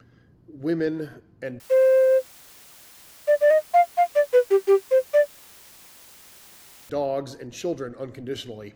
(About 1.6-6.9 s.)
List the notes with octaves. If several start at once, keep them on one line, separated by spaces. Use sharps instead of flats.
C5
D5
D5
D#5
F5
F5
D5
B4
G4
G4
C5
D5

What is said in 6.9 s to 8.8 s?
dogs and children unconditionally.